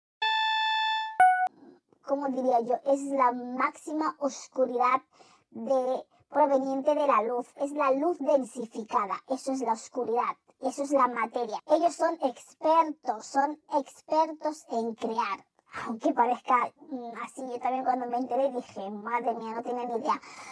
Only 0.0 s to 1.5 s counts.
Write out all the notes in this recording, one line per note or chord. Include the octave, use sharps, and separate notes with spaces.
A5
F#5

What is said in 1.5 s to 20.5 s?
¿cómo diría yo? Es la máxima oscuridad de, proveniente de la luz. Es la luz densificada. Eso es la oscuridad. Eso es la materia. Ellos son expertos, son expertos en crear. Aunque parezca mm, así, yo también cuando me enteré dije, madre mía, no tenía ni idea